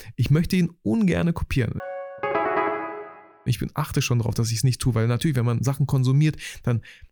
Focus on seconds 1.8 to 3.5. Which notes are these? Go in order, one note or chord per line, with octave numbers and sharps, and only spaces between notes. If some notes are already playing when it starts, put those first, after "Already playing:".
Already playing: C#5 F#5
G#4 C#5
E4 G#4
F#4
E4 G#4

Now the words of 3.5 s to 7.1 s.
Ich bin achte schon darauf, dass ich es nicht tue, weil natürlich, wenn man Sachen konsumiert, dann